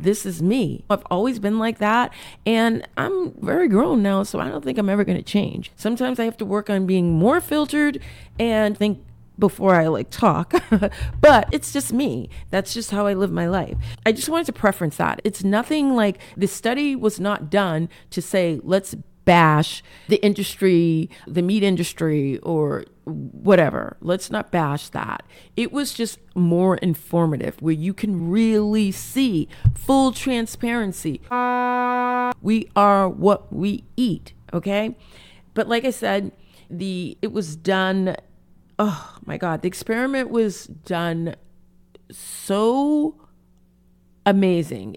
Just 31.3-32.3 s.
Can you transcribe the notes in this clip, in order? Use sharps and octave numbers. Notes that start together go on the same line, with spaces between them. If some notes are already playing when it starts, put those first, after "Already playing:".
B3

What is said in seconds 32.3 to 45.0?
We are what we eat, okay? But like I said, the it was done oh my God, the experiment was done so amazing.